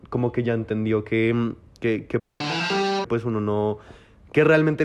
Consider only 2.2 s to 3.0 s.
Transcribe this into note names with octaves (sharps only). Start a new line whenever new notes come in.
D3
E3
F3
G3 G4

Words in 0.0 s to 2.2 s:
como que ya entendió que, mm, que, que